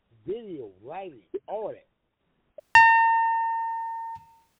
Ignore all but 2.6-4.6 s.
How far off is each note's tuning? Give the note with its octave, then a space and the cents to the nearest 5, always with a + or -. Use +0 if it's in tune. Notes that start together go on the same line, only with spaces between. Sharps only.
A#5 -40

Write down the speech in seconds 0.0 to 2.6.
video, writing, all that.